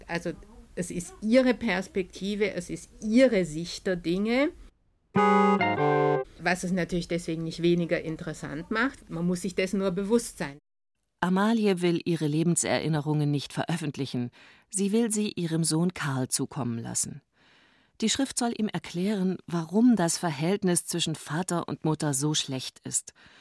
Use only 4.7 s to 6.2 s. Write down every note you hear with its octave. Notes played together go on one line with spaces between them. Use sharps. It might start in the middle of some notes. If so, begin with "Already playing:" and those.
G3 G#4 B4 C#5
G#2 F#3 F5 A#5
D3 G4 C5 G5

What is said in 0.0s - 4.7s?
Also es ist ihre Perspektive, es ist ihre Sicht der Dinge